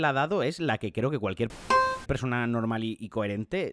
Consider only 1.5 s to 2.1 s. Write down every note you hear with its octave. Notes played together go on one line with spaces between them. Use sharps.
C5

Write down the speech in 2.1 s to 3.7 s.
persona normal y, coherente